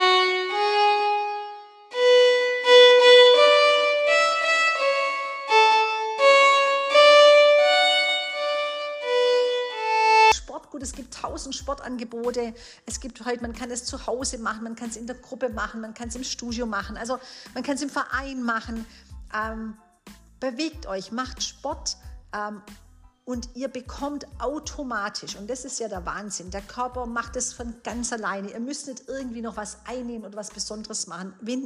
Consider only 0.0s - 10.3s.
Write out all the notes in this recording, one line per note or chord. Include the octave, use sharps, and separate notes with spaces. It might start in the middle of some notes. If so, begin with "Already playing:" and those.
Already playing: F#4
G#4
B4
B4
B4
D5
E5
E5
C#5
A4
C#5
D5
F#5
D5
B4
A4